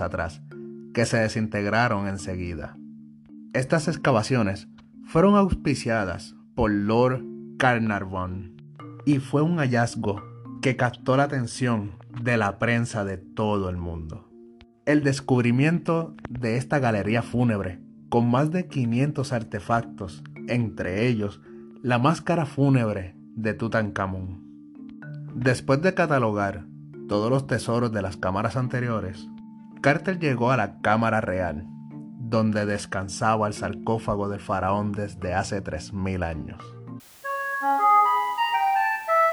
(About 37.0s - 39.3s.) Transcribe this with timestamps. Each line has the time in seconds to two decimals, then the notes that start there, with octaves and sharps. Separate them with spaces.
37.24 C#5
37.62 C#4
37.79 G#4
38.05 B5
38.38 A#5
38.54 G5
38.75 A5
39.08 E5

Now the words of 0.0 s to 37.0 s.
atrás, que se desintegraron enseguida. Estas excavaciones fueron auspiciadas por Lord Carnarvon y fue un hallazgo que captó la atención de la prensa de todo el mundo el descubrimiento de esta galería fúnebre, con más de 500 artefactos, entre ellos la máscara fúnebre de Tutankamón. Después de catalogar todos los tesoros de las cámaras anteriores, Carter llegó a la Cámara Real, donde descansaba el sarcófago del faraón desde hace 3.000 años.